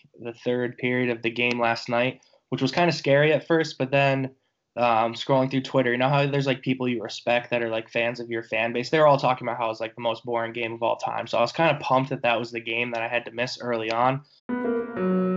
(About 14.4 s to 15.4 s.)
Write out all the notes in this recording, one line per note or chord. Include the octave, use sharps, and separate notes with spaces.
B3
A#3
F#3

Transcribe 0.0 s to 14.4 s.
the third period of the game last night, which was kind of scary at first. But then um, scrolling through Twitter, you know how there's like people you respect that are like fans of your fan base. They're all talking about how it was like the most boring game of all time. So I was kind of pumped that that was the game that I had to miss early on.